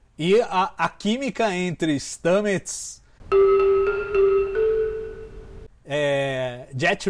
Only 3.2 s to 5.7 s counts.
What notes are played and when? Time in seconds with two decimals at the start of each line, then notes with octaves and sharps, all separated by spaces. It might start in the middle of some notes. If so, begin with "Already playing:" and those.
3.32 G4
3.60 G4
3.87 G#4
4.15 G4
4.55 A4